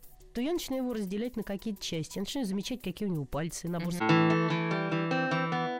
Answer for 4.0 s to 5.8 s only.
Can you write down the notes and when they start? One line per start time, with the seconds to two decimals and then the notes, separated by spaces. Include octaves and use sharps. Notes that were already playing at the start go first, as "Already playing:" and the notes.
Already playing: A2
4.09 E3
4.30 A3
4.50 E3
4.71 G3
4.92 E3
5.11 C4
5.31 E3
5.52 B3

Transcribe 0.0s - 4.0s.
то я начинаю его разделять на какие-то части. Я начинаю замечать, какие у него пальцы, набор Мгм.